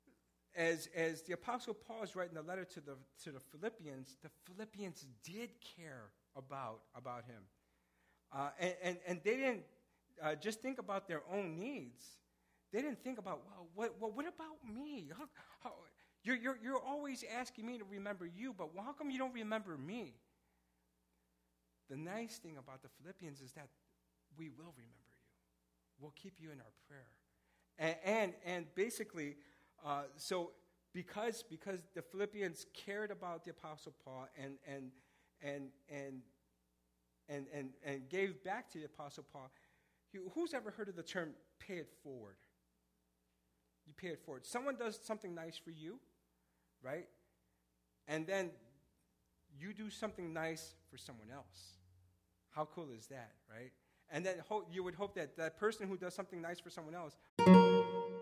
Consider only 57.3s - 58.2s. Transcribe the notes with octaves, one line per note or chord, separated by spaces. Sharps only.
A#4
F#3
A#4